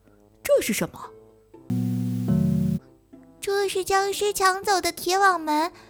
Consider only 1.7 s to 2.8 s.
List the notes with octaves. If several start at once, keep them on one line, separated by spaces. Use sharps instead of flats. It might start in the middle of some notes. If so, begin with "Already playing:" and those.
Already playing: A#2 F#3 B3
F2 C3 D#3 F#3 A3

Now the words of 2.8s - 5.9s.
这是僵尸抢走的铁网门，